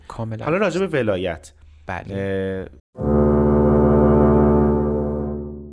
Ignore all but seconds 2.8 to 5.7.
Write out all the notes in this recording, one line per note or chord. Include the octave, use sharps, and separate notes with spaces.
D2 C3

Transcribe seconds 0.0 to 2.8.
کاملا. حالا راجع به ولایت. بله.